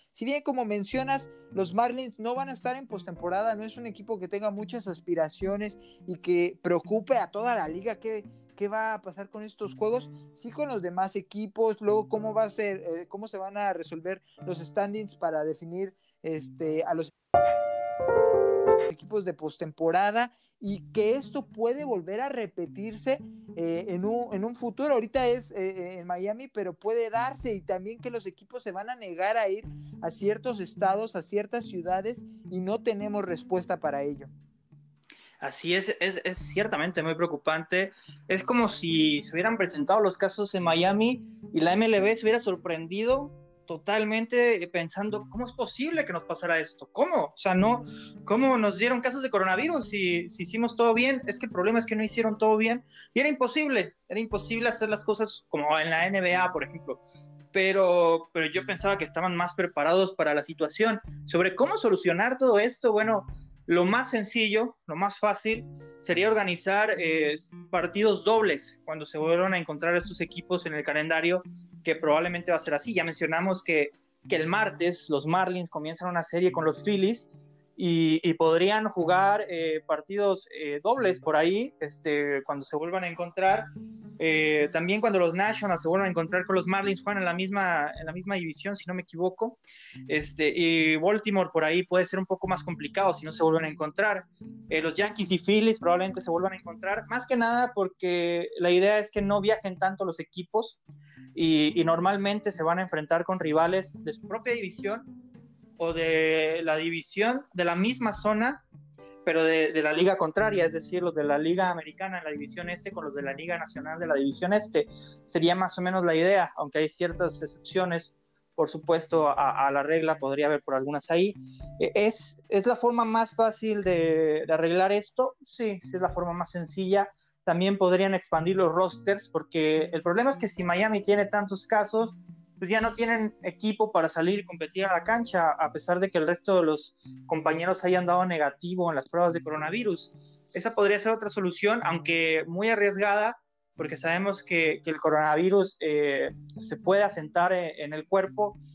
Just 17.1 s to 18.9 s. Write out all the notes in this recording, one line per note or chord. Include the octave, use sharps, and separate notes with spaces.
D5 F5
C5
A#4
A4 C5
G4 A#4
A4 C5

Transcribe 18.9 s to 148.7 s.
equipos de postemporada y que esto puede volver a repetirse eh, en, un, en, un, futuro. Ahorita es eh, eh, en Miami, pero puede darse y también que los equipos se van a negar a ir a ciertos estados, a ciertas ciudades y no tenemos respuesta para ello. Así es, es, es, ciertamente muy preocupante. Es como si se hubieran presentado los casos en Miami y la MLB se hubiera sorprendido totalmente pensando, ¿cómo es posible que nos pasara esto? ¿Cómo? O sea, no, ¿cómo nos dieron casos de coronavirus si, si hicimos todo bien? Es que el problema es que no hicieron todo bien y era imposible, era imposible hacer las cosas como en la NBA, por ejemplo. Pero, pero yo pensaba que estaban más preparados para la situación. Sobre cómo solucionar todo esto, bueno, lo más sencillo, lo más fácil, sería organizar eh, partidos dobles cuando se vuelvan a encontrar estos equipos en el calendario, que probablemente va a ser así. Ya mencionamos que, el martes los Marlins comienzan una serie con los Phillies y, y podrían jugar eh, partidos eh, dobles por ahí este, cuando se vuelvan a encontrar. Eh, también cuando los Nationals se vuelvan a encontrar con los Marlins, juegan en la misma, en la misma división, si no me equivoco. Este, y Baltimore por ahí puede ser un poco más complicado si no se vuelven a encontrar. Eh, los Yankees y Phillies probablemente se vuelvan a encontrar, más que nada porque la idea es que no viajen tanto los equipos y, y normalmente se van a enfrentar con rivales de su propia división o de la división de la misma zona, pero de, de, la liga contraria, es decir, los de la liga americana en la división este con los de la liga nacional de la división este. Sería más o menos la idea, aunque hay ciertas excepciones, por supuesto, a, a la regla, podría haber por algunas ahí. ¿Es, es la forma más fácil de, de arreglar esto? Sí, sí es la forma más sencilla. También podrían expandir los rosters, porque el problema es que si Miami tiene tantos casos, pues ya no tienen equipo para salir y competir a la cancha, a pesar de que el resto de los compañeros hayan dado negativo en las pruebas de coronavirus. Esa podría ser otra solución, aunque muy arriesgada, porque sabemos que, el coronavirus eh, se puede asentar en, el cuerpo